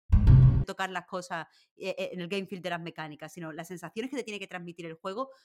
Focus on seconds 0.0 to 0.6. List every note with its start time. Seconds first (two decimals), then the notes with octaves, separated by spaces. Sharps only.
0.12 G#2
0.27 C3
0.42 C#3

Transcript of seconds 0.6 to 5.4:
tocar las cosas en el game feel de las mecánicas, sino las sensaciones que te tiene que transmitir el juego